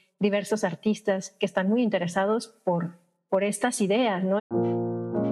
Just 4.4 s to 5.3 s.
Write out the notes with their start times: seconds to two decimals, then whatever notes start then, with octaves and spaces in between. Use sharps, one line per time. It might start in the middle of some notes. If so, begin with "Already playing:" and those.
4.51 A#2 F3 A#3
5.12 A#2 G#3 C#4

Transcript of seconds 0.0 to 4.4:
diversos artistas que están muy interesados por, por estas ideas, ¿no?